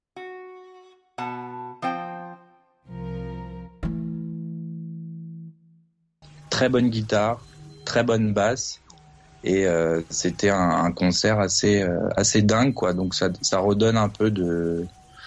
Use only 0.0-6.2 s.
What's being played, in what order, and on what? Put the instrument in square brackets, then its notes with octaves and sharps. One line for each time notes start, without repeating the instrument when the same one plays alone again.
[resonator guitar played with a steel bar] F#4
B2 F#5 A5
F3 C4 C5 G5
[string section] C2 F3 A#4
[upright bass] E3 A3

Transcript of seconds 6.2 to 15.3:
très bonne guitare, très bonne basse, et euh, c'était un, un concert assez euh, assez dingue quoi. Donc ça ça redonne un peu de